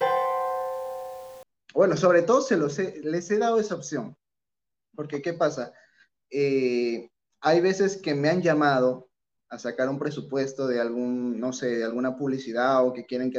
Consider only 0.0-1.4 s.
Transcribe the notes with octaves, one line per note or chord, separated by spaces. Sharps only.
B4 C5 F#5 G5 A5 A6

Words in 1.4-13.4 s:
bueno, sobre todo se los les he dado esa opción, porque ¿qué pasa? Eh, hay veces que me han llamado a sacar un presupuesto de algún, no sé, de alguna publicidad o que quieren que